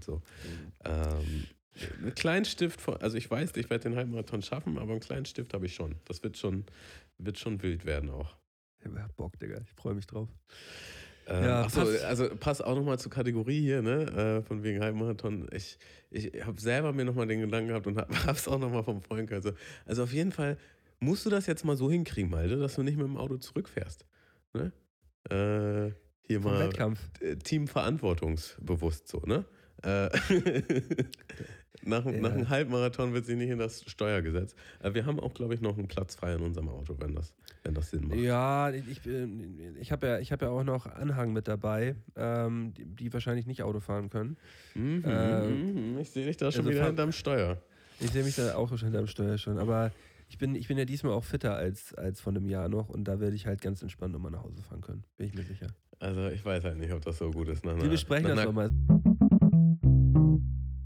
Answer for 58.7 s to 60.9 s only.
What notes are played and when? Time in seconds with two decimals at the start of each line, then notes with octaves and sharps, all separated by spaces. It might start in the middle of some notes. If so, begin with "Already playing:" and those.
Already playing: C#2
58.89 E3 G#3
59.05 F#3 A3
59.21 G#3 C4
59.31 F#3 A3
59.41 E3 G#3
59.53 E3
59.83 C2 C3
60.15 D#3